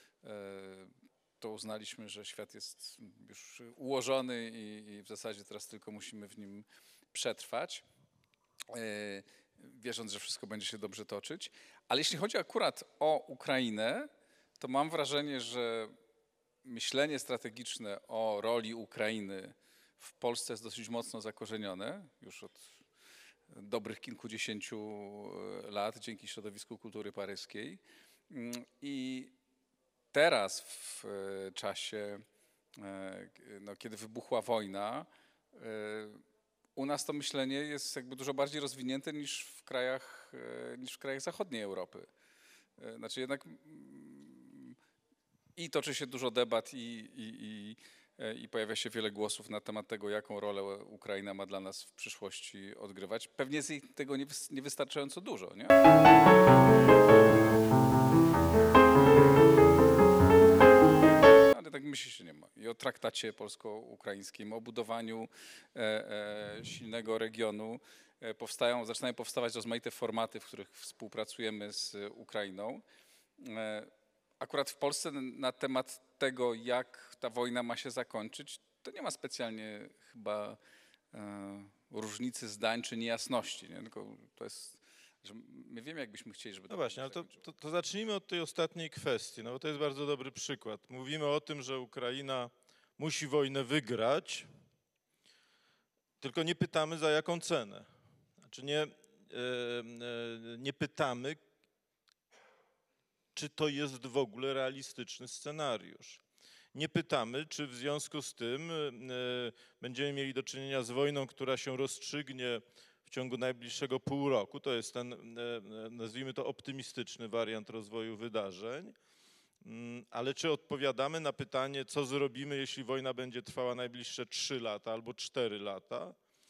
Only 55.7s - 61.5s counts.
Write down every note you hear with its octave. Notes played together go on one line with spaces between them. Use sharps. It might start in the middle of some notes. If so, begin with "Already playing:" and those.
Already playing: C#4 C#5 E5
D#3 E5 G#5
E4 F#5 A5
F#3 A4 C#5
C3
A3
D#4 G#4 C5
A2 A4 C#5
A2
A3
C3
C3
E3
E2
A3
C4 G#4 C5
C#3
A4
C#3
E3 A4
E2 G#4
C4 A4
F#3 G#4
F#2
A4
A3
C4 G#4 C5
D#3
D#4
C#4 A4 C#5